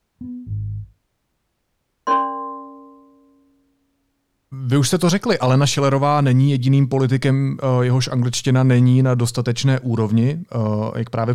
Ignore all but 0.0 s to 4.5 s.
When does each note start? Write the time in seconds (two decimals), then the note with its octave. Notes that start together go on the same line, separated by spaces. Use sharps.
0.21 B3
0.46 G#1
2.07 C#4 A#4 D5 C6